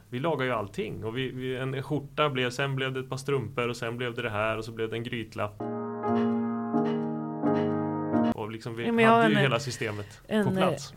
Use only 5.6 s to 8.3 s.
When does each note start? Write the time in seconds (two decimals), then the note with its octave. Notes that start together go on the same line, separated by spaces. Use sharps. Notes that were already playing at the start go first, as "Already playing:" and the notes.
Already playing: A#2 G#3 D#4 G#4
6.03 A#2 A#3 G#4
6.73 D#3 A#3 D#4 G#4
7.43 G#2 D#3 A#3 D#4 G#4
8.12 A#2 A#3 D#4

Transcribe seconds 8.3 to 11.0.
Och liksom vi Ja, hade ju en- hela systemet på En eh, plats.